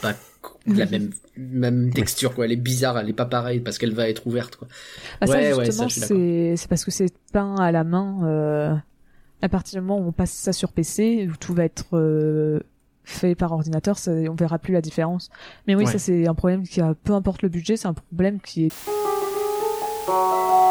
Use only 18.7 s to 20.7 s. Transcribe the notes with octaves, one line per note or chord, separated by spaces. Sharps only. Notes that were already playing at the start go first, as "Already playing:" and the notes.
G#4
G4
G4
G#4
A4
G#5
F#3
E5
F#5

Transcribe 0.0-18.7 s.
pas la même même texture quoi elle est bizarre elle est pas pareille parce qu'elle va être ouverte quoi Ah, ça, Ouais, ouais, justement, ça, suis d'accord. c'est c'est parce que c'est peint à la main. euh, À partir du moment où on passe ça sur PC, où tout va être euh, fait par ordinateur, ça, on verra plus la différence. Mais oui, Ouais. ça c'est un problème qui a, peu importe le budget, c'est un problème qui est